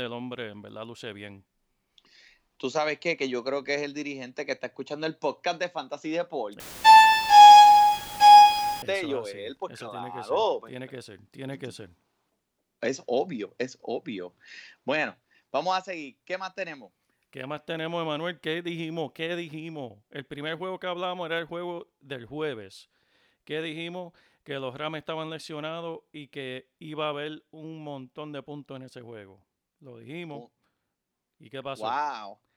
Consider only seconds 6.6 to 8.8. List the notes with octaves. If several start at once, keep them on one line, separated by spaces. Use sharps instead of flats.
A5
G#5
G#5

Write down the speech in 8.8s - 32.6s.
Eso pues eso claro, tiene que ser, pues, tiene que ser, tiene que ser. es obvio, es obvio. Bueno, vamos a seguir. ¿Qué más tenemos? ¿Qué más tenemos, Emanuel? ¿Qué dijimos? ¿Qué dijimos? El primer juego que hablamos era el juego del jueves. ¿Qué dijimos? Que los Rams estaban lesionados y que iba a haber un montón de puntos en ese juego. Lo dijimos. ¿Y qué pasó? Wow,